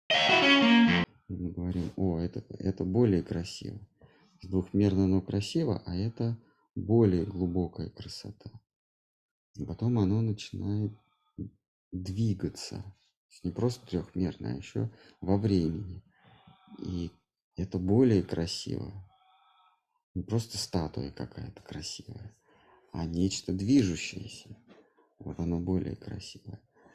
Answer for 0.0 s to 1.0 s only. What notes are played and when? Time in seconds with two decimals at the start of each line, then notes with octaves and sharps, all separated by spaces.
0.11 D#5 F5
0.30 E4 F#4
0.42 C#4
0.62 A#3
0.88 F2